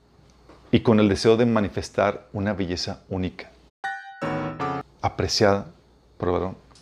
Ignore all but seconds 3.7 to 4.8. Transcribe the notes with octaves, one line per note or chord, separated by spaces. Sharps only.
G5 F#6 A6 A#6
A1 D2 D#3 B3 C#5 E6
F2 C#3 A4 F#5 D6 E6